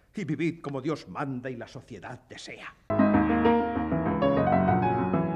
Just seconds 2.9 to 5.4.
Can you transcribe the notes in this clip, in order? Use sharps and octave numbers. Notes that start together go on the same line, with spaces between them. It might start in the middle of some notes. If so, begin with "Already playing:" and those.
Already playing: G#1 G#3 E5
G#2 D#5
D#2
A#3
A#3 A#4
A#3
D#2
E3
C#2
C#3 C#5
F#1 D#5
F#5
F#2 E5
A#1 F#5
F#3 G#5
F#2
E3